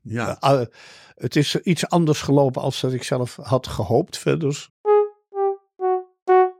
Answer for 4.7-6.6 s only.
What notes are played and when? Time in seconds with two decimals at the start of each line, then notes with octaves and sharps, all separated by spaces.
4.86 G#4
5.35 G4
5.81 F#4
6.28 F#4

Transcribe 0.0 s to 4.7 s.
Ja. Het is iets anders gelopen als dat ik zelf had gehoopt verder.